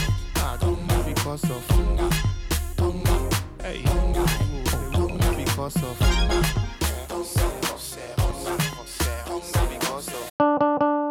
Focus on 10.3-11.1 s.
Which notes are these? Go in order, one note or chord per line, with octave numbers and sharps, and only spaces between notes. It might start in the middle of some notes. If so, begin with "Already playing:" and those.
D4
D4
D4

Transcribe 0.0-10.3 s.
because of tonga, tonga, hey, tonga, tonga because of Jose, Jose, because of